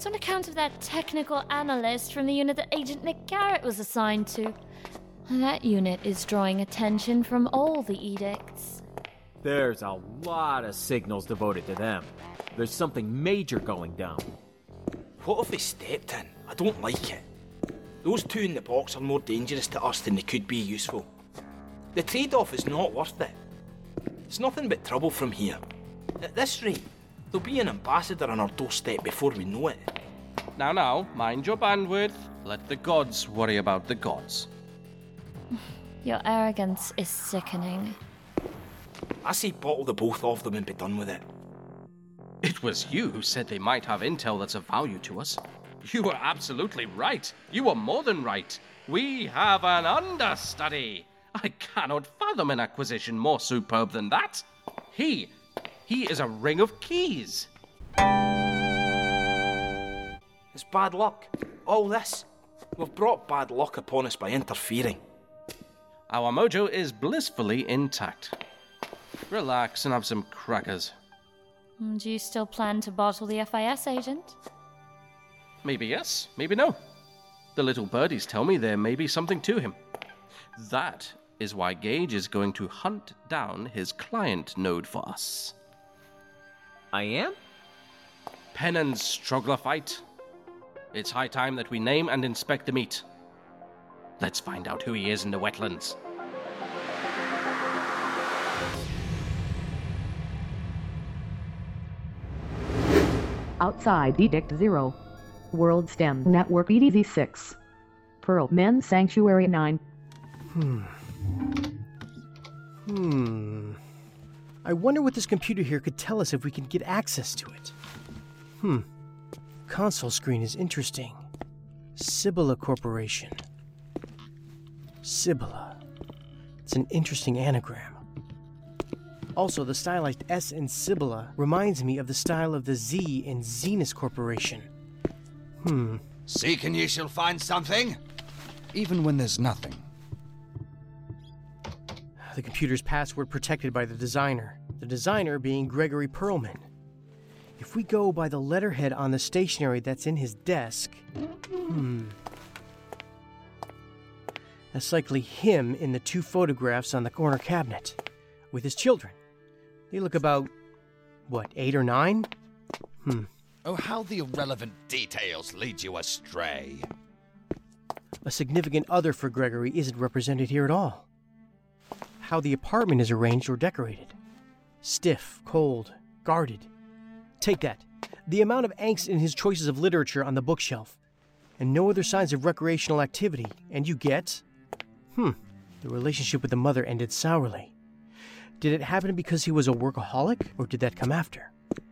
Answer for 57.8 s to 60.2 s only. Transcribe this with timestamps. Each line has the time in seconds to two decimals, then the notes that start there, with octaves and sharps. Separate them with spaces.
57.98 G2 C3 G3 G#3 G5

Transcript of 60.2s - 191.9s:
It's bad luck. All this. We've brought bad luck upon us by interfering. Our mojo is blissfully intact. Relax and have some crackers. Mm, Do you still plan to bottle the FIS agent? Maybe yes, maybe no. The little birdies tell me there may be something to him. That is why Gage is going to hunt down his client node for us. I am? Penance struggler fight. It's high time that we name and inspect the meat. Let's find out who he is in the wetlands. Outside Edict Zero. World STEM Network EDZ 6. Perlman's Sanctuary 9. Hmm. Hmm. I wonder what this computer here could tell us if we can get access to it. Hmm. Console screen is interesting. Sibylla Corporation. Sibylla. It's an interesting anagram. Also, the stylized S in Sibylla reminds me of the style of the Z in Zenus Corporation. Hmm. Seek and ye shall find something, even when there's nothing. The computer's password protected by the designer, the designer being Gregory Perlman. If we go by the letterhead on the stationery that's in his desk, hmm. That's likely him in the two photographs on the corner cabinet with his children. They look about, what, eight or nine? Hmm. Oh, how the irrelevant details lead you astray. A significant other for Gregory isn't represented here at all. How the apartment is arranged or decorated. Stiff, cold, guarded. Take that. The amount of angst in his choices of literature on the bookshelf. And no other signs of recreational activity. And you get. Hmm. The relationship with the mother ended sourly. Did it happen because he was a workaholic, or did that come after?